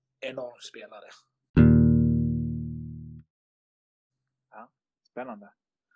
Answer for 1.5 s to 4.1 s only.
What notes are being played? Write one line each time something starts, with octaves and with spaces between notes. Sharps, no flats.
D#2 A#2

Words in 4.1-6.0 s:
Ja, spännande.